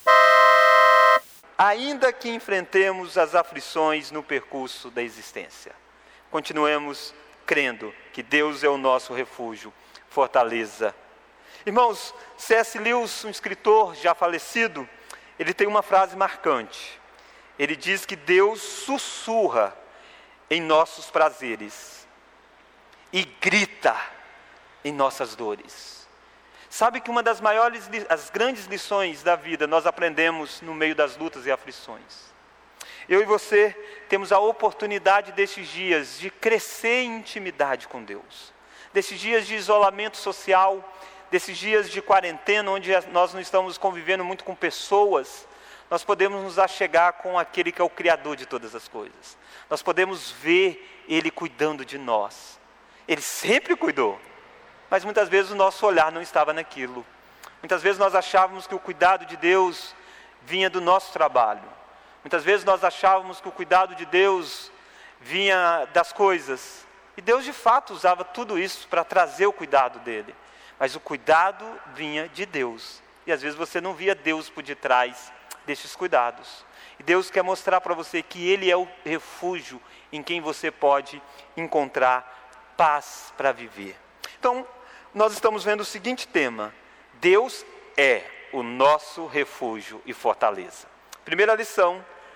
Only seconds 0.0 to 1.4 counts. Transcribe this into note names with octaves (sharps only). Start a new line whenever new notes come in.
C5 D#5 E5 C6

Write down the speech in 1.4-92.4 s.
Ainda que enfrentemos as aflições no percurso da existência, continuemos crendo que Deus é o nosso refúgio, fortaleza. Irmãos, C.S. Lewis, um escritor já falecido, ele tem uma frase marcante. Ele diz que Deus sussurra em nossos prazeres e grita em nossas dores. Sabe que uma das maiores, as grandes lições da vida nós aprendemos no meio das lutas e aflições. Eu e você temos a oportunidade desses dias de crescer em intimidade com Deus, desses dias de isolamento social, desses dias de quarentena, onde nós não estamos convivendo muito com pessoas, nós podemos nos achegar com aquele que é o Criador de todas as coisas. Nós podemos ver Ele cuidando de nós. Ele sempre cuidou, mas muitas vezes o nosso olhar não estava naquilo. Muitas vezes nós achávamos que o cuidado de Deus vinha do nosso trabalho. Muitas vezes nós achávamos que o cuidado de Deus vinha das coisas. E Deus de fato usava tudo isso para trazer o cuidado dele. Mas o cuidado vinha de Deus. E às vezes você não via Deus por detrás destes cuidados. E Deus quer mostrar para você que Ele é o refúgio em quem você pode encontrar paz para viver. Então, nós estamos vendo o seguinte tema: Deus é o nosso refúgio e fortaleza. Primeira lição: